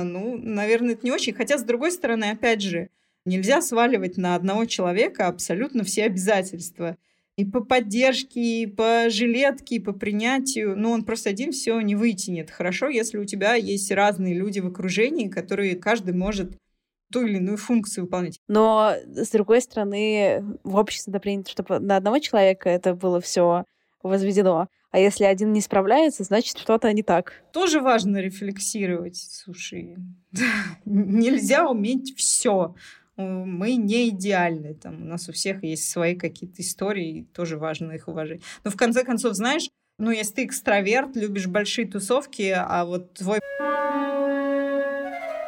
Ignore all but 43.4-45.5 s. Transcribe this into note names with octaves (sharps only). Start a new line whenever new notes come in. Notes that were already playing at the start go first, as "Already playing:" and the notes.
Already playing: C#5
D4
C#4
C#4
F#5
F5
E5
D#5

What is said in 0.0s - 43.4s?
ну, наверное, это не очень. Хотя, с другой стороны, опять же, нельзя сваливать на одного человека абсолютно все обязательства. И по поддержке, и по жилетке, и по принятию. Ну, он просто один все не вытянет. Хорошо, если у тебя есть разные люди в окружении, которые каждый может ту или иную функцию выполнять. Но, с другой стороны, в обществе принято, чтобы на одного человека это было все возведено. А если один не справляется, значит, что-то не так. Тоже важно рефлексировать. Слушай, нельзя уметь все. Мы не идеальны. Там у нас у всех есть свои какие-то истории, и тоже важно их уважать. Но в конце концов, знаешь, ну, если ты экстраверт, любишь большие тусовки, а вот твой